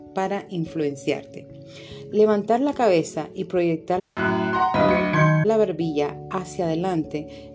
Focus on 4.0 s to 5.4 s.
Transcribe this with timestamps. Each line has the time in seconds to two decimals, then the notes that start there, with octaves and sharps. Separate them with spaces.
4.17 F#2 A2 F#6
4.53 F#5 A#5 C6
4.74 D2 G2 E3 F#3 D#5 B5
4.89 D2 C#7
5.13 D#3 C6 G6 G#6 C#7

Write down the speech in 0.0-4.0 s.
para influenciarte. Levantar la cabeza y proyectar